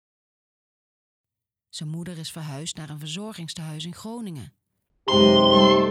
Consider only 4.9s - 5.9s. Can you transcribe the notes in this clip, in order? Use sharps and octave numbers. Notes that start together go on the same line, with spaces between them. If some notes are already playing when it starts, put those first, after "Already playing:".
F#2 C3 E3 G#3 D#4 G4 C6
G3 A3 A4